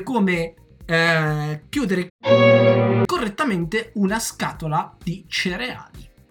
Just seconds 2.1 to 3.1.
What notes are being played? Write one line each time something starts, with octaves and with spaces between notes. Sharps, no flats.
A#2 G3 B3 C#5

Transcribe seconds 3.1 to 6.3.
correttamente una scatola di cereali.